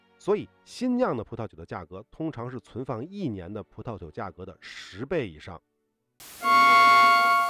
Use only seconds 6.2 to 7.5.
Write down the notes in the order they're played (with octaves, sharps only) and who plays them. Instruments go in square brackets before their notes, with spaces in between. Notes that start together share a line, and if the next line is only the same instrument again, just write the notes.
[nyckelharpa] F5 C#6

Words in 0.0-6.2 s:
所以新酿的葡萄酒的价格通常是存放一年的葡萄酒价格的十倍以上。